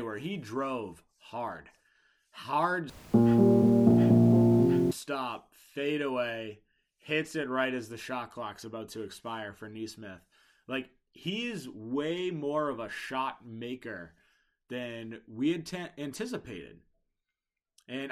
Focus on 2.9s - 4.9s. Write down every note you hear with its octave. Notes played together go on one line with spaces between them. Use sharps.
A#2
G3
A#2
A#1
A#1
F3
C3